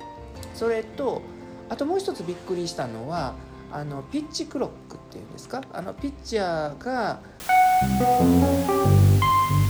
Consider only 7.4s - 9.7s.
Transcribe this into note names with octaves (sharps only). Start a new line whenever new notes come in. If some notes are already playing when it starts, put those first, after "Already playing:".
F#5
C2
B3
F2
C#4
G4
G1
C6
G1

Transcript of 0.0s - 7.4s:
それとあともう一つびっくりしたのはあのピッチクロックっていうんですか？あのピッチャーが